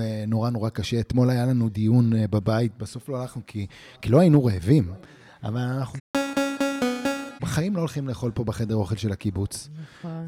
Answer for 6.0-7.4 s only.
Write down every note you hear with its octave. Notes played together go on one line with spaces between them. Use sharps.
C#4
C#4
C#4
B3
C#4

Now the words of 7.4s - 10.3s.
בחיים לא הולכים לאכול פה בחדר אוכל של הקיבוץ. נכון.